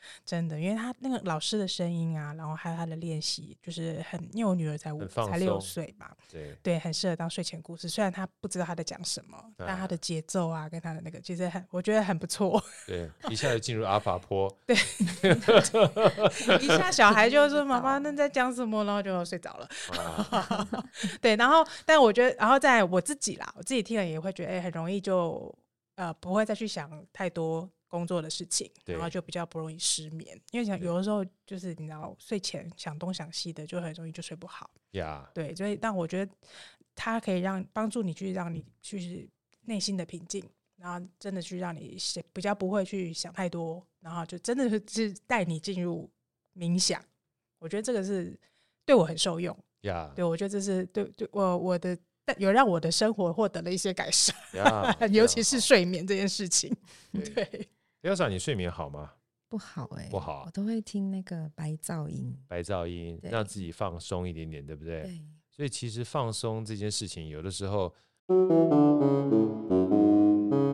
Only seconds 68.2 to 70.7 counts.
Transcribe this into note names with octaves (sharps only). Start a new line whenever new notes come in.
F#3
E3
D3
C#3
A2
F#2
G#2
C#3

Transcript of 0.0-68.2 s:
真的，因为他那个老师的声音啊，然后还有他的练习，就是很，因为我女儿才五才六岁嘛，对对，很适合当睡前故事。虽然他不知道他在讲什么，啊、但他的节奏啊，跟他的那个其实很，我觉得很不错。对，一下就进入阿法坡。对，一下小孩就说：“妈妈，那在讲什么？”然后就睡着了。啊、对，然后，但我觉得，然后在我自己啦，我自己听了也会觉得，哎，很容易就呃，不会再去想太多。工作的事情，然后就比较不容易失眠，因为想有的时候就是你知道睡前想东想西的，就很容易就睡不好。呀，对，所以但我觉得它可以让帮助你去让你去内心的平静，然后真的去让你比较不会去想太多，然后就真的是是带你进入冥想。我觉得这个是对我很受用。呀，对，我觉得这是对对我我的有让我的生活获得了一些改善，尤其是睡眠这件事情。对。要想你睡眠好吗？不好哎、欸，不好。我都会听那个白噪音，白噪音让自己放松一点点，对不对？对。所以其实放松这件事情，有的时候，